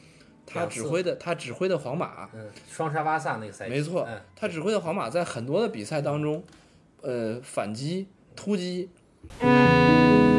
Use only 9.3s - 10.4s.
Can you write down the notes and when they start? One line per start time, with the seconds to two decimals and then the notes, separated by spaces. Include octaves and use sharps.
9.42 C#3 B3
9.65 E2
9.88 D#4
10.10 G#3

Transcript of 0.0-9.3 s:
他指挥的他指挥的皇马，嗯，双杀巴萨那个赛季，没错，他指挥的皇马在很多的比赛当中，呃，反击、突击，